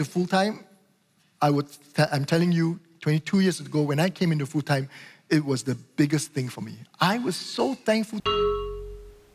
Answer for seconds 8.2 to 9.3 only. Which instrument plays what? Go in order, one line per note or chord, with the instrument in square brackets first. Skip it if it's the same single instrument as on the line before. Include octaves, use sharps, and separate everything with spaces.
[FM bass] F#1 [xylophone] G#4 C#6 E6